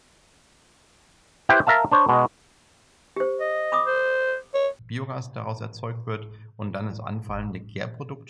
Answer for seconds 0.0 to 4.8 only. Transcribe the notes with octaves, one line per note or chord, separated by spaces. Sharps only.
E4 G4 B4 C5 E5 G5
A#4 E5 F5 A5
D4 C5 C#5
B2 G#3 D#5
G4 C5
D#5
B5 D6 D#6
C5
C#5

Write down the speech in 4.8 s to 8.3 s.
Biogas daraus erzeugt wird und dann das anfallende Gärprodukt